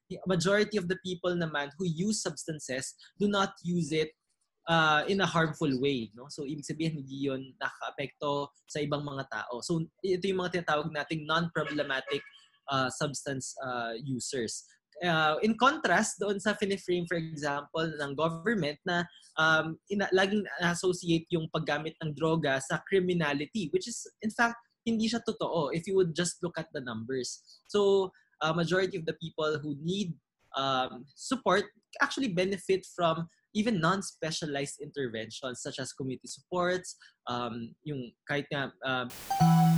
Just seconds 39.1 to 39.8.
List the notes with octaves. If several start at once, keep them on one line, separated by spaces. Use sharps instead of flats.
G5
E3 F#5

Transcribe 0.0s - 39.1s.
majority of the people naman who use substances do not use it uh, in a harmful way, no? So ibig sabihin hindi 'yon nakakaapekto sa ibang mga tao. So ito yung mga tinatawag nating non-problematic uh, substance uh, users. Uh, in contrast doon sa frame for example ng government na um, ina- laging associate yung paggamit ng droga sa criminality which is in fact hindi siya totoo if you would just look at the numbers. So uh, majority of the people who need um, support actually benefit from even non-specialized interventions such as community supports um, yung kahit nga uh,